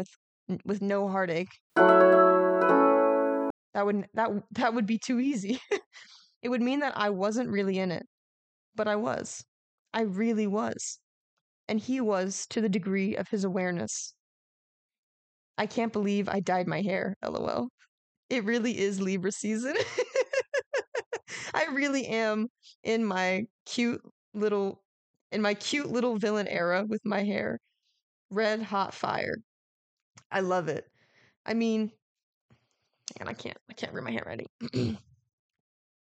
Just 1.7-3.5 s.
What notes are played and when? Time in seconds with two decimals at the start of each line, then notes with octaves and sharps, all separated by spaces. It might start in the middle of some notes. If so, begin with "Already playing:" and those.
1.76 F#3 A3 E4 F#5
1.89 E5
2.00 C#5
2.12 E5
2.61 B4
2.69 A3 C#4 E4 A4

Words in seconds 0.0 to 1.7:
with with no heartache.